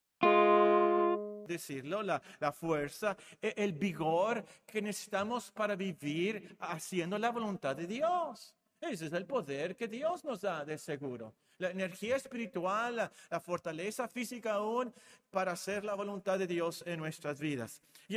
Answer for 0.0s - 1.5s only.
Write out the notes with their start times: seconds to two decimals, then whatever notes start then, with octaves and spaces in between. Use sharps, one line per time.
0.23 G#3 F4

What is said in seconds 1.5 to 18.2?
decirlo, la, fuerza, e, el vigor que necesitamos para vivir haciendo la voluntad de Dios. Ese es el poder que Dios nos da de seguro. La energía espiritual, la, la, fortaleza física aún para hacer la voluntad de Dios en nuestras vidas. Y